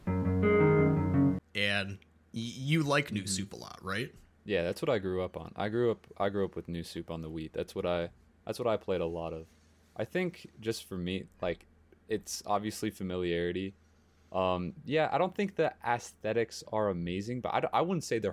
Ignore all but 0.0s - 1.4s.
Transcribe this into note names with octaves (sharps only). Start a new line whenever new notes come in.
F#2
F#2
G#3
D#3
F#2
F#2
C#3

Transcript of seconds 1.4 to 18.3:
and y- you like new mm-hmm. soup a lot, right? Yeah, that's what I grew up on. I grew up I grew up with new soup on the Wii. That's what I that's what I played a lot of. I think just for me, like it's obviously familiarity. Um, yeah, I don't think the aesthetics are amazing, but I, I wouldn't say they're